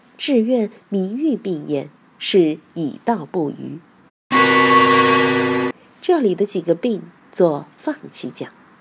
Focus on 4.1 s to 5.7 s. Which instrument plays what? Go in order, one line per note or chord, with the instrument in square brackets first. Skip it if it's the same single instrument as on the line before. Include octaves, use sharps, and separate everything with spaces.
[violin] A#3 B6 [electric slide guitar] C4 F#4 B4 [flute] C#6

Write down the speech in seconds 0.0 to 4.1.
志愿名誉并焉，是以道不愚。